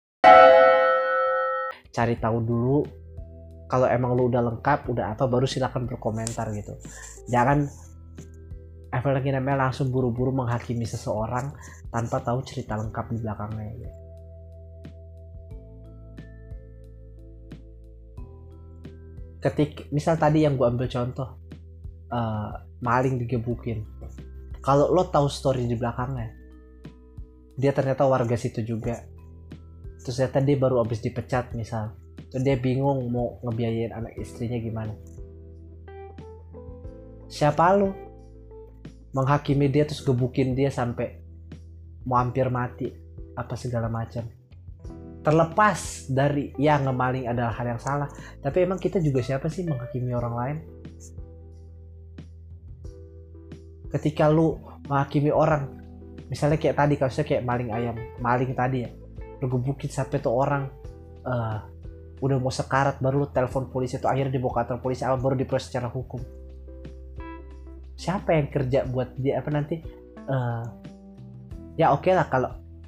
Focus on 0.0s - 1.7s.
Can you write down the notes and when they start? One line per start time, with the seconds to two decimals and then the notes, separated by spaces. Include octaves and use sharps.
0.24 C5 E5 F#5 G#5 E6 F#6 A#6